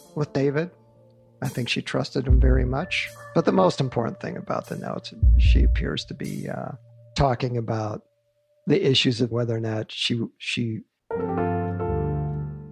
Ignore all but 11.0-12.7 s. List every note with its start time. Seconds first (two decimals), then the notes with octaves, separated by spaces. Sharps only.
11.11 G2 F3 C4 A#4
11.19 A4
11.29 G4
11.37 F4 A4
11.80 D2 D3 G3 F4 A4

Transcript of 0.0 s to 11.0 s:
with David. I think she trusted him very much. But the most important thing about the notes, she appears to be uh, talking about the issues of whether or not she she